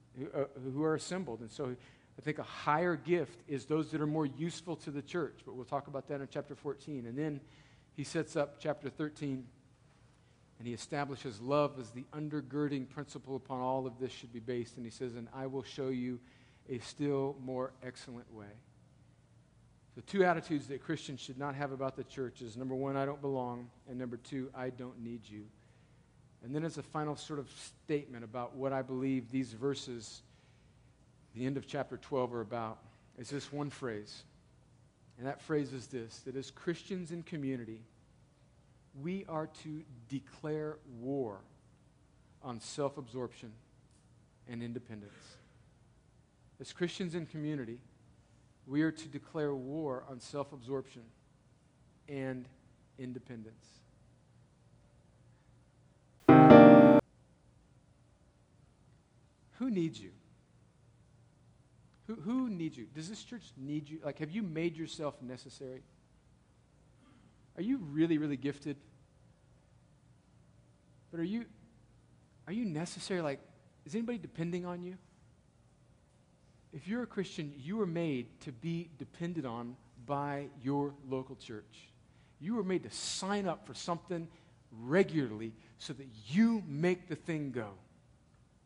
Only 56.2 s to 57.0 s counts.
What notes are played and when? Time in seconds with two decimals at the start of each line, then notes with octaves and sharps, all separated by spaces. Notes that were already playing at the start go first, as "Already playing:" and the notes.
56.28 C3 D#3
56.50 A#3 D4